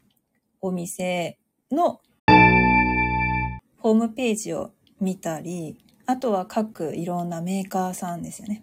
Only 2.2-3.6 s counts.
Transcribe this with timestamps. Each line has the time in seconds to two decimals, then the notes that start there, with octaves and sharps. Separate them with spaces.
2.28 B1 A5 D7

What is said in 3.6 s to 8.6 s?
ホームページを見たり、あとは各いろんなメーカーさんですよね。